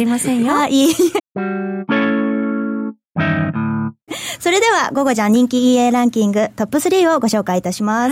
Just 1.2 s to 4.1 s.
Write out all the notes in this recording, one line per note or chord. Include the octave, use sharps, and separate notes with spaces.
G3 F#4
A3 C#4 E4 A4 C#5
E2 G2 D#3 C#4 D#4 E5
D2 A2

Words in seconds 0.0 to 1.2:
りませんよ。はい。